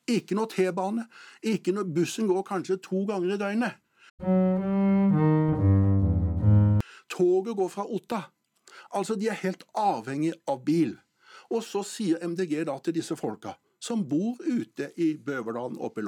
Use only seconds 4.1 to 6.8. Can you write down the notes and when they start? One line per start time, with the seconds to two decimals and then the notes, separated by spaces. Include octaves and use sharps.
4.22 F#3
4.59 G3
5.13 D#3
5.57 G2
6.00 E2
6.39 G#2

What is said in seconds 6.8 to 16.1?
Toget går fra Otta. Altså, de er helt avhengig av bil. Og så sier MDG da til disse folka, som bor ute i Bøverdalen oppe i